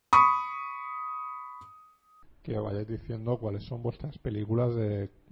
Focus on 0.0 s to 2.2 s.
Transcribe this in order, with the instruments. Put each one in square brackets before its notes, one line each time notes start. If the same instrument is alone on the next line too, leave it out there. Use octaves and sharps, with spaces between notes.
[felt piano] B5 C#6 D#6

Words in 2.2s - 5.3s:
que vayáis diciendo cuáles son vuestras películas de